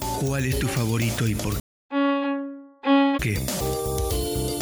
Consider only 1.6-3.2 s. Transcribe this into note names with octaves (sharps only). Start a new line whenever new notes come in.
C#4
C#4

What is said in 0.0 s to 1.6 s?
cuál es tu favorito y por